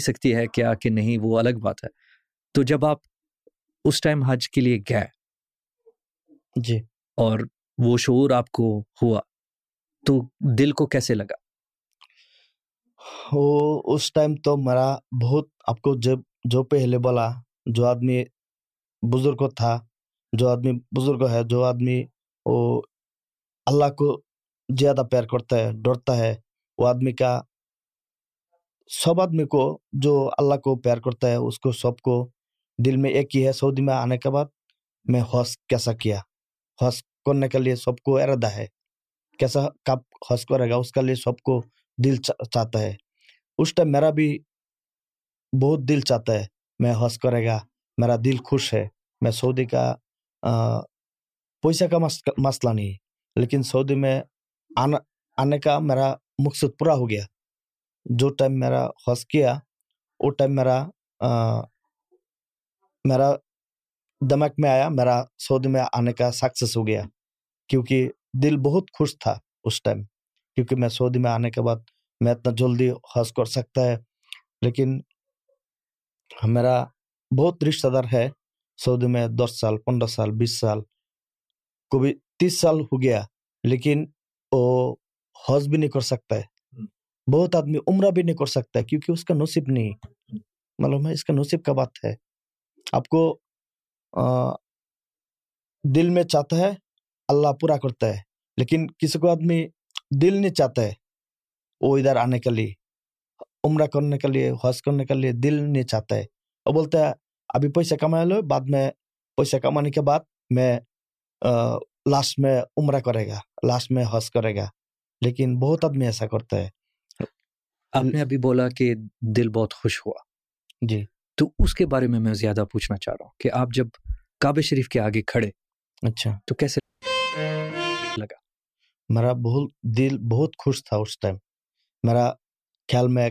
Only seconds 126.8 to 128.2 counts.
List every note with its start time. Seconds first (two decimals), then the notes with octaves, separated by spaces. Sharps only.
127.04 C5
127.37 D#3
127.73 F4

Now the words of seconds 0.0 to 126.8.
سکتی ہے کیا کہ نہیں وہ الگ بات ہے۔ تو جب آپ اس ٹائم حج کے لیے گئے جی۔ اور وہ شعور آپ کو ہوا۔ تو دل کو کیسے لگا؟ وہ اس ٹائم تو مرا بہت۔ آپ کو جب جو پہلے بولا جو آدمی بزرگ تھا جو آدمی بزرگ ہے جو آدمی وہ اللہ کو زیادہ پیار کرتا ہے ڈرتا ہے وہ آدمی کا سب آدمی کو جو اللہ کو پیار کرتا ہے اس کو سب کو دل میں ایک ہی ہے سعودی میں آنے کے بعد میں حوص کیسا کیا؟ ہس کرنے کے لیے سب کو ارادہ ہے کیسا کب ہس کرے گا اس کے لیے سب کو دل چاہتا ہے اس ٹائم میرا بھی بہت دل چاہتا ہے میں ہس کرے گا میرا دل خوش ہے میں سعودی کا پیسہ کا مسئلہ نہیں لیکن سعودی میں آنا آنے کا میرا مقصد پورا ہو گیا جو ٹائم میرا ہس کیا وہ ٹائم میرا میرا دمک میں آیا میرا سعودی میں آنے کا سکسیس ہو گیا کیونکہ دل بہت خوش تھا اس ٹائم کیونکہ میں سعودی میں آنے کے بعد میں اتنا جلدی حج کر سکتا ہے۔ لیکن میرا بہت رشتہ دار ہے سعودی میں دس سال پندرہ سال بیس سال کبھی تیس سال ہو گیا لیکن وہ حج بھی نہیں کر سکتا ہے۔ بہت آدمی عمرہ بھی نہیں کر سکتا ہے کیونکہ اس کا نصیب نہیں۔ معلوم ہے اس کا نصیب کا بات ہے۔ آپ کو دل میں چاہتا ہے اللہ پورا کرتا ہے لیکن کسی کو آدمی دل نہیں چاہتا ہے وہ ادھر آنے کے لیے عمرہ کرنے کے لیے حج کرنے کے لیے دل نہیں چاہتا ہے۔ وہ بولتا ہے ابھی پیسہ کما لو بعد میں پیسہ کمانے کے بعد میں لاسٹ میں عمرہ کرے گا لاسٹ میں حج کرے گا۔ لیکن بہت آدمی ایسا کرتا ہے۔ آپ نے ابھی بولا کہ دل بہت خوش ہوا۔ جی۔ تو اس کے بارے میں میں زیادہ پوچھنا چاہ رہا ہوں کہ آپ جب کعبہ شریف کے آگے کھڑے اچھا۔ تو کیسے